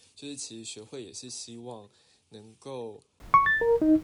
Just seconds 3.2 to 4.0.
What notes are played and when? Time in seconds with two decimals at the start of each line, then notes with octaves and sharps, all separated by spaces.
3.34 C#6
3.46 A6
3.61 A#4
3.82 D#4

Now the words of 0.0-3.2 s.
就是其实学会也是希望能够